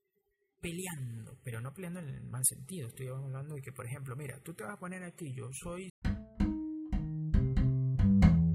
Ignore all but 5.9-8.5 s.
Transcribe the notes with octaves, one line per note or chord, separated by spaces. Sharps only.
A3
D#4
D#3
C3
C3
G2
E2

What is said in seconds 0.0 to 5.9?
peleando, pero no peleando en el mal sentido. Estoy hablando de que, por ejemplo, mira, tú te vas a poner aquí, yo soy